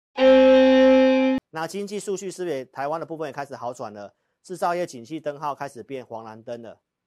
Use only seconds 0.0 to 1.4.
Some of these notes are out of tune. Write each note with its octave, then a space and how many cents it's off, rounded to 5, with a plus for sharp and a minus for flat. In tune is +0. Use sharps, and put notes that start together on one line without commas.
C4 +0 G#5 +25